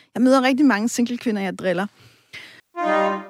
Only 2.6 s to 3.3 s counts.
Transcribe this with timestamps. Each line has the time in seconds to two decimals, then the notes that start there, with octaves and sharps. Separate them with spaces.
2.77 F4
2.81 D#4
2.85 G3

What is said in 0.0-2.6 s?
jeg møder rigtig mange single kvinder, jeg driller,